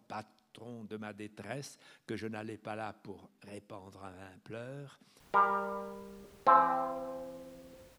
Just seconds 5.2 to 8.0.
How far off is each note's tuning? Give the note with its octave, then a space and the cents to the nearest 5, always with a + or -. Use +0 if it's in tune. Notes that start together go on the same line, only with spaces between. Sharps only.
G3 +20 A#4 +0
E3 +45 C4 +0